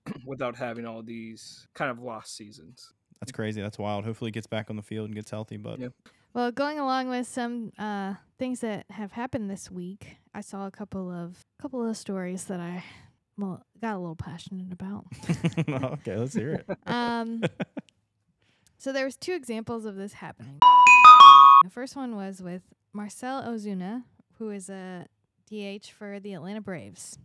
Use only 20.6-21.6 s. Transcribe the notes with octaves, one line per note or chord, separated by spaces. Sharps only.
B5
D#7
D#6
C#6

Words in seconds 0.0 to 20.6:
without having all these kind of lost seasons. That's crazy. That's wild. Hopefully he gets back on the field and gets healthy. But Yeah. Well, going along with some uh, things that have happened this week, I saw a couple of couple of stories that I well got a little passionate about. okay, let's hear it. Um, so there was two examples of this happening.